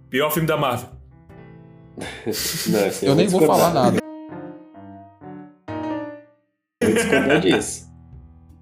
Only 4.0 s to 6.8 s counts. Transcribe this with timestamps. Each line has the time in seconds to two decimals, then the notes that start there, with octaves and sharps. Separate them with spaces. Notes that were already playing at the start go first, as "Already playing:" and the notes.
Already playing: D#4
4.29 D3 F3
4.74 G2
5.21 D3 F#3
5.68 A#2 D#4
5.83 D#4
5.90 D4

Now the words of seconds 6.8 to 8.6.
Eu vou discordar disso.